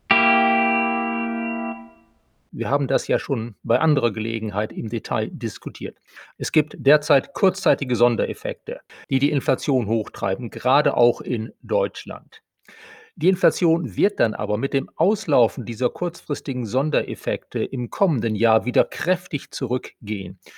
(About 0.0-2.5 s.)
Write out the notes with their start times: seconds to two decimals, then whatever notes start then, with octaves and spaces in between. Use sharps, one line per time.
0.11 A#3 E4 G4